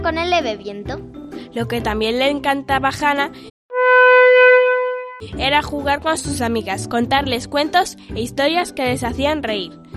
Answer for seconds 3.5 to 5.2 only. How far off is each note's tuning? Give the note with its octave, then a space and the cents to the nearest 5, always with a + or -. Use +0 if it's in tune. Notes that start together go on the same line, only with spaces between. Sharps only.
B4 +30